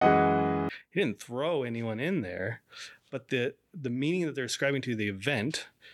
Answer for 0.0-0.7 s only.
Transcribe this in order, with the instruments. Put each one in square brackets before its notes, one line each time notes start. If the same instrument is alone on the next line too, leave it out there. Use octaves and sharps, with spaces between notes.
[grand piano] F#2 E3 G#3 D#5 F#5